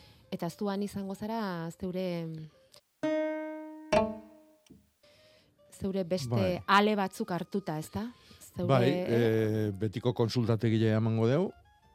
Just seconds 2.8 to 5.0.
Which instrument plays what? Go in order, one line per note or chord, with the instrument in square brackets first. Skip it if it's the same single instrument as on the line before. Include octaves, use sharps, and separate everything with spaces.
[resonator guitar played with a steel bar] D#4
[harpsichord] G#3 A3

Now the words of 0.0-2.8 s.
Eta zuan izango zara zeure